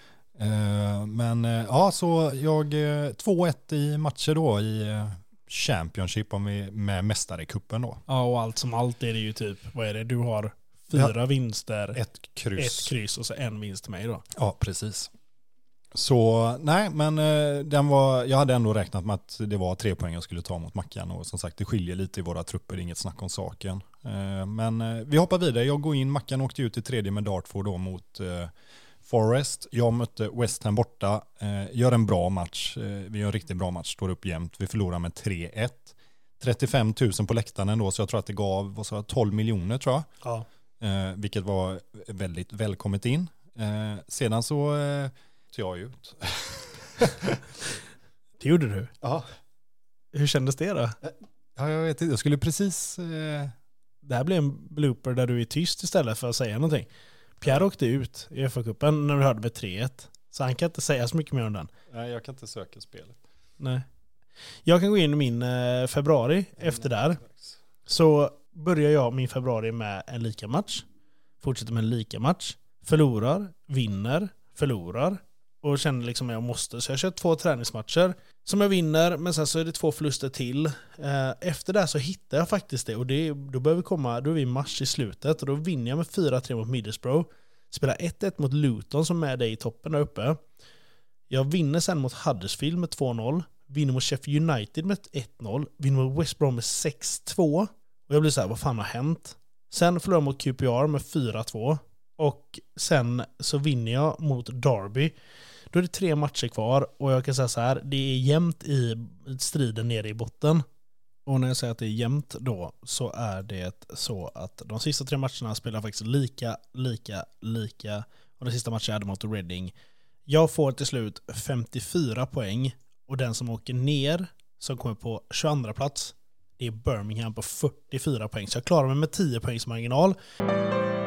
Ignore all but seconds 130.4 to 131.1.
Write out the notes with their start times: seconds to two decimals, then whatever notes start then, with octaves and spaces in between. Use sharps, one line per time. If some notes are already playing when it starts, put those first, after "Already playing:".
Already playing: A2 E3 G3
130.48 D5
130.72 C5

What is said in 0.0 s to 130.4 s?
Eh, men eh, ja, så jag 2-1 i matcher då i Championship om vi, med mästarecupen då. Ja, och allt som allt är det ju typ, vad är det, du har fyra ja, vinster, ett kryss. ett kryss och så en vinst till mig då. Ja, precis. Så nej, men eh, den var, jag hade ändå räknat med att det var tre poäng jag skulle ta mot Mackan och som sagt det skiljer lite i våra trupper, inget snack om saken. Eh, men eh, vi hoppar vidare, jag går in, Mackan åkte ut i tredje med Dartford då mot Forest. Jag mötte West Ham borta, gör en bra match, vi gör en riktigt bra match, står upp jämnt, vi förlorar med 3-1. 35 000 på läktaren ändå, så jag tror att det gav vad sa jag, 12 miljoner tror jag. Ja. Vilket var väldigt välkommet in. Sedan så tog jag ut. Det gjorde du. Ja. Hur kändes det då? ja, jag vet inte. Jag skulle precis... Eh, Det här blir en blooper där du är tyst istället för att säga någonting. Pierre åkte ut i FA-cupen när du hörde med 3-1. Så han kan inte säga så mycket mer om den. nej, jag kan inte söka spelet. Nej. Jag kan gå in i min eh, februari efter där. Så börjar jag min februari med en lika match. Fortsätter med en lika match. Förlorar, vinner, förlorar. Och känner liksom att jag måste. Så jag kör två träningsmatcher som jag vinner, men sen så är det två förluster till. Eh, efter det så hittar jag faktiskt det och det, då börjar vi komma, då är vi i mars i slutet och då vinner jag med 4-3 mot Middlesbrough. Spelar 1-1 mot Luton som är det i toppen där uppe. Jag vinner sen mot Huddersfield med 2-0. Vinner mot Sheffield United med 1-0. Vinner mot West Brom med 6-2. Och jag blir så här, vad fan har hänt? Sen förlorar jag mot QPR med 4-2. Och sen så vinner jag mot Derby. Då är det tre matcher kvar och jag kan säga så här, det är jämnt i striden nere i botten. Och när jag säger att det är jämnt då så är det så att de sista tre matcherna spelar faktiskt lika, lika, lika. Och den sista matchen jag hade mot Reading. Jag får till slut 54 poäng och den som åker ner, som kommer på 22 plats, det är Birmingham på 44 poäng. Så jag klarar mig med 10 poängs marginal.